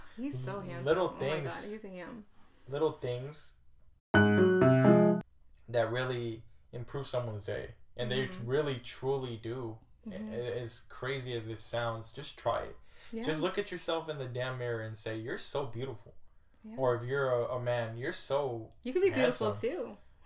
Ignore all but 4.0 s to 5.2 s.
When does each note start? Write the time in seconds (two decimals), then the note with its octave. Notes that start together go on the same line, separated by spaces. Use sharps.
4.14 G#2 F#6
4.38 F#3
4.61 C3
4.84 F3 G#3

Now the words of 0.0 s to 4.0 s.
He's so handsome. little Oh my things. god, he's a ham. little things